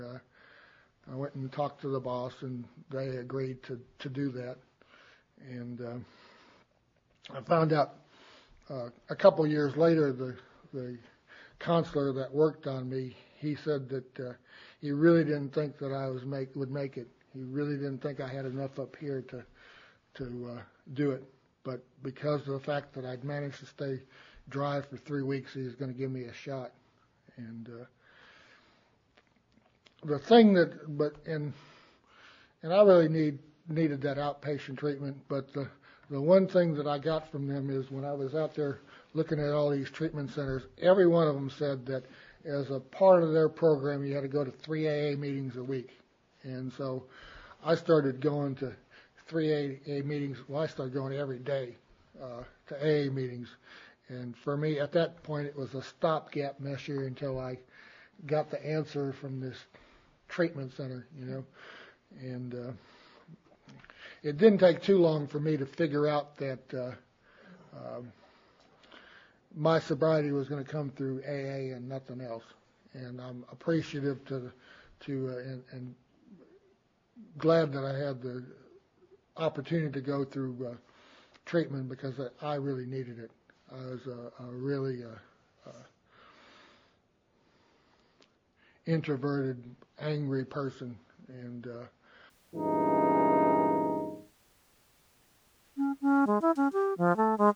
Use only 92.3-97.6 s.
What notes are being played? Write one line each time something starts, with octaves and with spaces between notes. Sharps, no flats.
G2 A#2 E3 G#3 C#4 D#4
C#4
C#4
G#3
E4
C#4
G4
F3
A3
G#3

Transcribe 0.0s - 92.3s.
Uh, I went and talked to the boss, and they agreed to to do that. And uh, I found out uh, a couple years later the the counselor that worked on me he said that uh, he really didn't think that I was make would make it. He really didn't think I had enough up here to to uh, do it. But because of the fact that I'd managed to stay dry for three weeks, he was going to give me a shot. And uh, the thing that, but and and I really need needed that outpatient treatment. But the the one thing that I got from them is when I was out there looking at all these treatment centers, every one of them said that as a part of their program, you had to go to three AA meetings a week. And so I started going to three AA meetings. Well, I started going every day uh, to AA meetings. And for me, at that point, it was a stopgap measure until I got the answer from this treatment center, you know. And uh, it didn't take too long for me to figure out that uh, um, my sobriety was going to come through AA and nothing else. And I'm appreciative to to uh, and, and glad that I had the opportunity to go through uh, treatment because I, I really needed it. I was a, a really uh, uh, introverted, angry person, and uh,